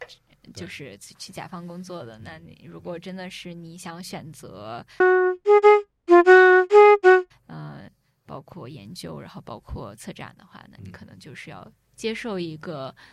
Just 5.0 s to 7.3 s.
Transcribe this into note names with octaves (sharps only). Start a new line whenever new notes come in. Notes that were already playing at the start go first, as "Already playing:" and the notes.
Already playing: F#4
G#4
G#4
F4
F#4
G#4
F#4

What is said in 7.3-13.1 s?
呃，包括研究，然后包括策展的话，那你可能就是要接受一个，